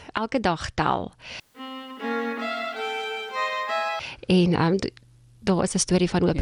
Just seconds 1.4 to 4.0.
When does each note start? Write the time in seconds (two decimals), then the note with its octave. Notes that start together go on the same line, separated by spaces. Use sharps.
1.56 C4
1.99 A#3 C#4
2.40 E5 F5
2.75 A4 G5
3.31 C5 D#5
3.68 E5 G#5